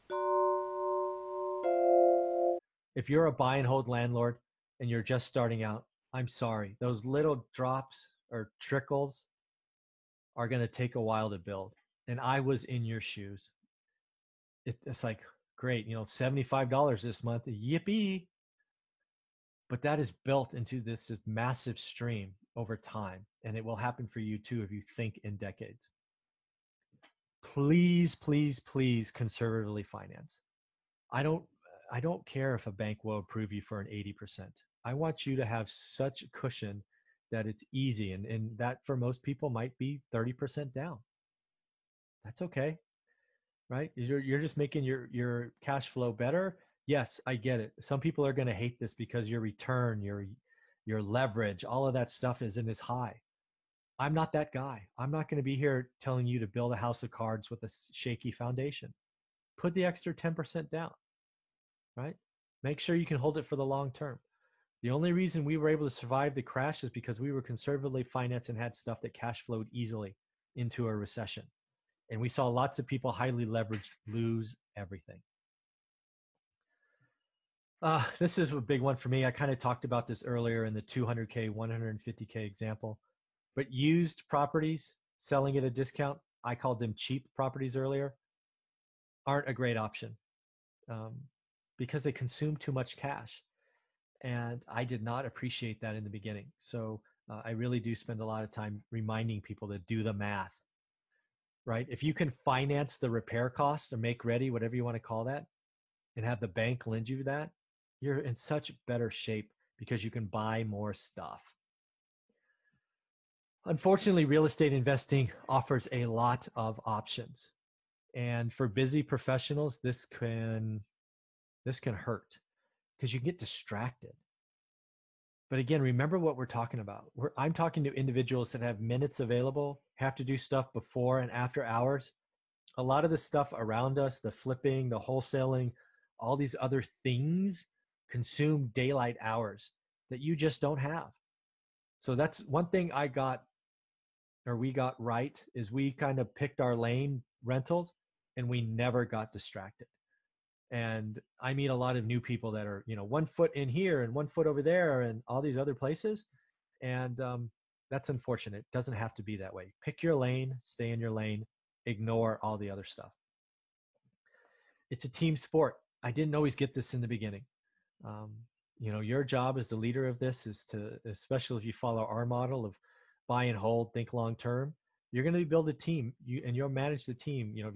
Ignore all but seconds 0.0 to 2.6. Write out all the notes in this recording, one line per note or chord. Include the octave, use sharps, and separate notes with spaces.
F#4 D5 A#5 C6
F4 C5 D5 E5 F5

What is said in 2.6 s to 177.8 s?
If you're a buy and hold landlord and you're just starting out, I'm sorry. Those little drops or trickles are going to take a while to build. And I was in your shoes. It, it's like, great, you know, $75 this month, yippee. But that is built into this massive stream over time. And it will happen for you too if you think in decades. Please, please, please conservatively finance. I don't I don't care if a bank will approve you for an 80%. I want you to have such cushion that it's easy and, and that for most people might be 30% down. That's okay right? You're, you're just making your your cash flow better? Yes i get it. Some people are going to hate this because your return your your leverage all of that stuff isn't as high. I'm not that guy. I'm not going to be here telling you to build a house of cards with a shaky foundation. Put the extra 10% down right? Make sure you can hold it for the long term the only reason we were able to survive the crash is because we were conservatively financed and had stuff that cash flowed easily into a recession. And we saw lots of people highly leveraged lose everything. Uh, this is a big one for me. I kind of talked about this earlier in the 200K, 150K example. But used properties, selling at a discount, I called them cheap properties earlier, aren't a great option um, because they consume too much cash and I did not appreciate that in the beginning. So uh, I really do spend a lot of time reminding people to do the math. Right? If you can finance the repair cost or make ready, whatever you want to call that, and have the bank lend you that, you're in such better shape because you can buy more stuff. Unfortunately, real estate investing offers a lot of options. And for busy professionals, this can this can hurt because you get distracted. But again, remember what we're talking about. We're, I'm talking to individuals that have minutes available, have to do stuff before and after hours. A lot of the stuff around us, the flipping, the wholesaling, all these other things consume daylight hours that you just don't have. So that's one thing I got or we got right is we kind of picked our lane rentals and we never got distracted and i meet a lot of new people that are you know one foot in here and one foot over there and all these other places. And um, that's unfortunate. It doesn't have to be that way. Pick your lane stay in your lane ignore all the other stuff. It's a team sport. I didn't always get this in the beginning. Um, you know your job as the leader of this is to especially if you follow our model of buy and hold think long term you're going to build a team you and you'll manage the team you know if